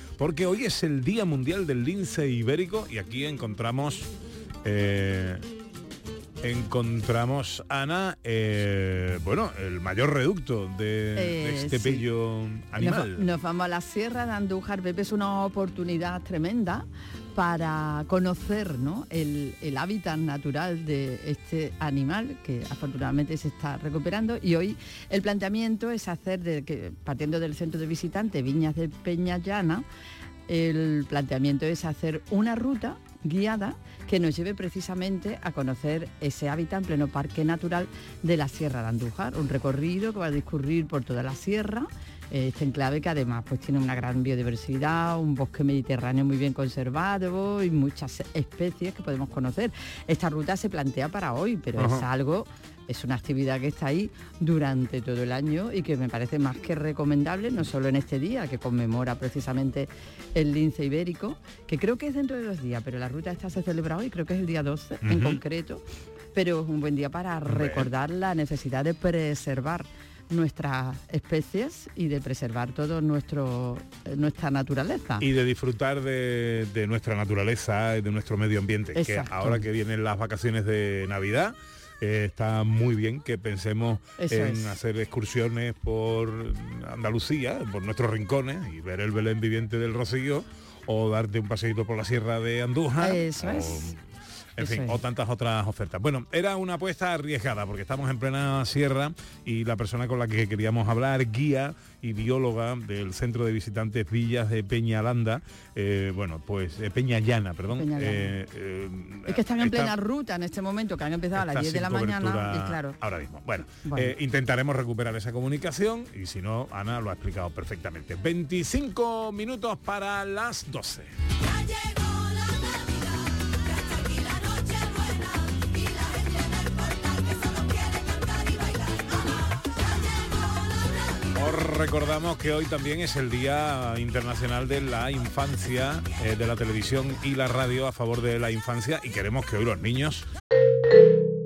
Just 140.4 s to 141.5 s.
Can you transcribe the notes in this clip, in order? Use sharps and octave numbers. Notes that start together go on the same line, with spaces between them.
C3 A#4 C5
A#4
E3 G3 A4 B4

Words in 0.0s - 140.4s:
porque hoy es el Día Mundial del Lince Ibérico y aquí encontramos eh, encontramos Ana eh, bueno el mayor reducto de, de Eh, este sí. bello animal Nos, va- nos vamos a la Sierra de Andújar, Pepe, es una oportunidad tremenda para conocer ¿no? el, el hábitat natural de este animal que afortunadamente se está recuperando y hoy el planteamiento es hacer, de, que, partiendo del centro de visitantes Viñas de Peña Llana, el planteamiento es hacer una ruta guiada que nos lleve precisamente a conocer ese hábitat en pleno parque natural de la Sierra de Andújar, un recorrido que va a discurrir por toda la sierra este enclave que además pues tiene una gran biodiversidad, un bosque mediterráneo muy bien conservado y muchas especies que podemos conocer. Esta ruta se plantea para hoy, pero es algo es una actividad que está ahí durante todo el año y que me parece más que recomendable, no solo en este día que conmemora precisamente el lince ibérico, que creo que es dentro de dos días, pero la ruta esta se celebra hoy, creo que es el día 12 en concreto, pero es un buen día para recordar la necesidad de preservar nuestras especies y de preservar todo nuestro eh, nuestra naturaleza. y de disfrutar de, de nuestra naturaleza y de nuestro medio ambiente. Que ahora que vienen las vacaciones de Navidad, eh, está muy bien que pensemos Eso en es. hacer excursiones por Andalucía, por nuestros rincones y ver el Belén viviente del Rocío o darte un paseíto por la sierra de Andújar. Eso o- es. En fin, es. o tantas otras ofertas. Bueno, era una apuesta arriesgada porque estamos en plena sierra y la persona con la que queríamos hablar, guía y bióloga del Centro de Visitantes Villas de Peñalanda, eh, bueno, pues eh, Peñallana, perdón. Eh, eh, Es que están en está- plena ruta en este momento, que han empezado a las está 10 de la mañana cobertura y claro. Ahora mismo. Bueno, Bueno. eh, intentaremos recuperar esa comunicación y si no, Ana lo ha explicado perfectamente. 25 minutos para las 12. Os recordamos que hoy también es el Día Internacional de la Infancia, eh, de la televisión y la radio a favor de la infancia y queremos que hoy los niños,